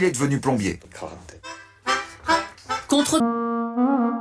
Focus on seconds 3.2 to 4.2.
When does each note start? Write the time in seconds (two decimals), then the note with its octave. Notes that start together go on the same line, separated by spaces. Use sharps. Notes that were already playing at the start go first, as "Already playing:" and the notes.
Already playing: A#3
3.77 B3
3.87 C#4
3.99 A#3